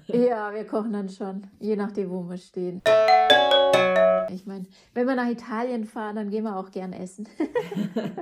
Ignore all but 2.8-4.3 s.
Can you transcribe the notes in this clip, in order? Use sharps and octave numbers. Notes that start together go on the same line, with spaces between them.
A3 E5
F#5
C#4 F#4 D5
C#5
F#3 D#5
E5